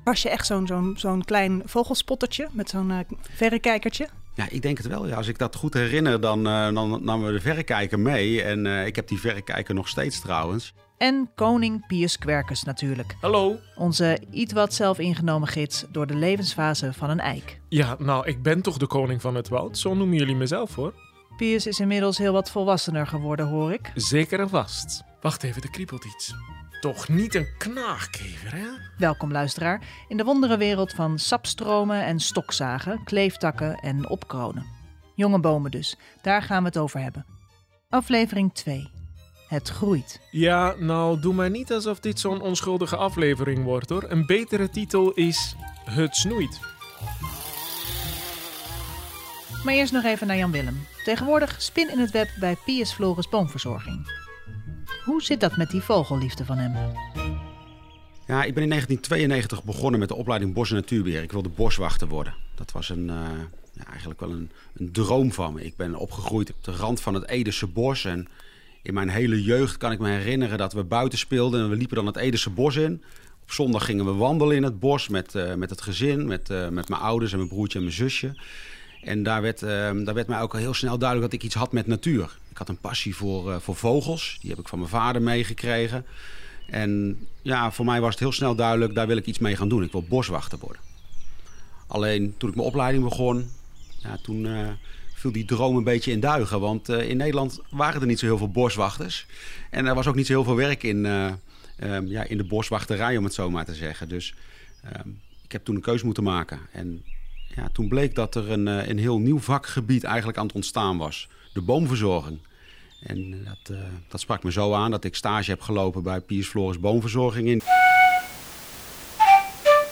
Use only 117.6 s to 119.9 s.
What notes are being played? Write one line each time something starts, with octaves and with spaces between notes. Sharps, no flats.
F#5
A5
G5
D5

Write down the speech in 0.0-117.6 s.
Was je echt zo'n zo'n zo'n klein vogelspottertje met zo'n uh, verrekijkertje? Ja, ik denk het wel. Ja, als ik dat goed herinner, dan, uh, dan namen we de verrekijker mee. En uh, ik heb die verrekijker nog steeds trouwens. En koning Pius Quercus natuurlijk. Hallo. Onze iets wat zelfingenomen gids door de levensfase van een eik. Ja, nou, ik ben toch de koning van het woud. Zo noemen jullie mezelf hoor. Pius is inmiddels heel wat volwassener geworden, hoor ik. Zeker en vast. Wacht even, er kriebelt iets. Toch niet een knaagkever, hè? Welkom, luisteraar, in de wonderenwereld van sapstromen en stokzagen, kleeftakken en opkronen. Jonge bomen dus, daar gaan we het over hebben. Aflevering 2. Het groeit. Ja, nou, doe maar niet alsof dit zo'n onschuldige aflevering wordt, hoor. Een betere titel is Het snoeit. Maar eerst nog even naar Jan Willem. Tegenwoordig spin in het web bij Pius Floris Boomverzorging. Hoe zit dat met die vogelliefde van hem? Ja, ik ben in 1992 begonnen met de opleiding Bos- en Natuurbeheer. Ik wilde boswachter worden. Dat was een, uh, ja, eigenlijk wel een, een, droom van me. Ik ben opgegroeid op de rand van het Edese bos. En in mijn hele jeugd kan ik me herinneren dat we buiten speelden. En we liepen dan het Edese bos in. Op zondag gingen we wandelen in het bos met, uh, met het gezin. Met, uh, met mijn ouders en mijn broertje en mijn zusje. En daar werd, uh, daar werd mij ook al heel snel duidelijk dat ik iets had met natuur. Ik had een passie voor, uh, voor vogels. Die heb ik van mijn vader meegekregen. En ja, voor mij was het heel snel duidelijk, daar wil ik iets mee gaan doen. Ik wil boswachter worden. Alleen toen ik mijn opleiding begon, ja, toen viel die droom een beetje in duigen. Want in Nederland waren er niet zo heel veel boswachters. En er was ook niet zo heel veel werk in, um, ja, in de boswachterij, om het zo maar te zeggen. Dus um, ik heb toen een keuze moeten maken. En ja, toen bleek dat er een, een heel nieuw vakgebied eigenlijk aan het ontstaan was. De boomverzorging. En dat, dat sprak me zo aan dat ik stage heb gelopen bij Piers Floris Boomverzorging in